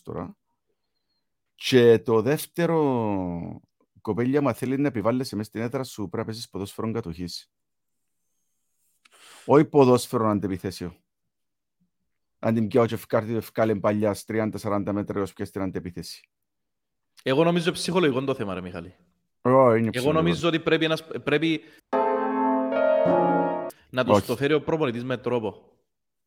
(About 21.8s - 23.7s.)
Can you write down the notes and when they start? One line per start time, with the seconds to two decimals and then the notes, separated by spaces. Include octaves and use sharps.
21.93 A3 C4 G#4
22.72 A#4 C#5 D#5
23.05 F3 C#4 D4